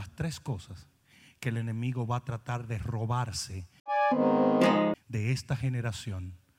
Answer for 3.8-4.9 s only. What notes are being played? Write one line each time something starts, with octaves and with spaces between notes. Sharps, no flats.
D5 G#5
G#2 D#3 B3 C4
F3 G#3 D#4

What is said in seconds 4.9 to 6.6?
de esta generación